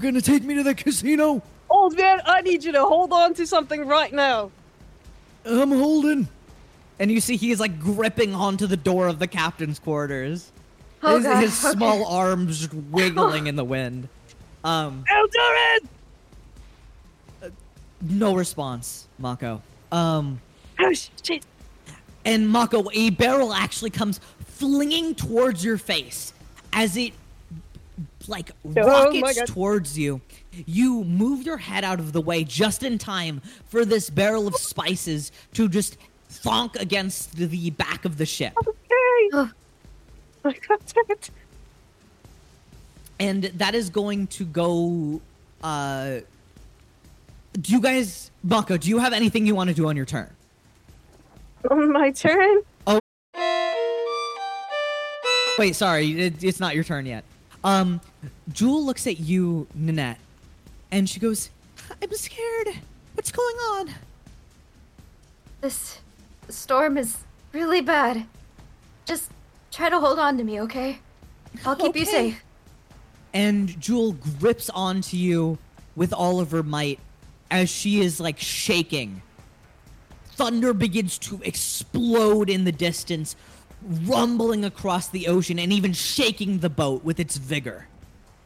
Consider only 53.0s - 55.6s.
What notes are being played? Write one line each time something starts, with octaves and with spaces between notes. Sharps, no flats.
F4 E5
A#4
D6
G5
D5
B4 E6